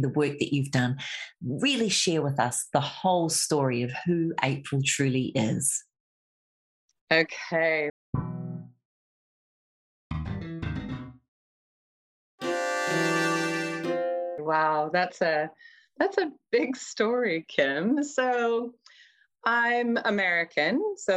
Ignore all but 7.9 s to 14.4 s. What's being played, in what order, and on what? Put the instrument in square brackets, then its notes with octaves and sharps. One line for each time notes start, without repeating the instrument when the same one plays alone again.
[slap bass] B2 E3 F#3
D#2
G#1 F2 G3
E3
D#2 G#2 C#3
G1 G#3 C4
D2 B2 F3 C4
[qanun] C4 F4 [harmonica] D4 G4
[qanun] E3 F#3
C4 F4